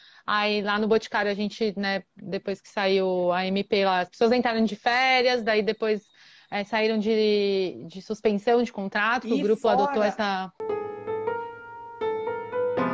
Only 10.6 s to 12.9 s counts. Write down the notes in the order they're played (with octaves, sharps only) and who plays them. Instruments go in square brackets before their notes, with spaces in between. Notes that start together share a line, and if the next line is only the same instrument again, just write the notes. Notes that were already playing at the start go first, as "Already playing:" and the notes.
Already playing: [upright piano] A4
G#4
A4
A#4
A4
A#4
B4
[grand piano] C3 F3 G#3 B3 [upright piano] C5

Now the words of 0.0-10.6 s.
Aí lá no Boticário a gente, né, depois que saiu a MP lá, as pessoas entraram de férias, daí depois é, saíram de, de suspensão de contrato, e o grupo fora, adotou essa.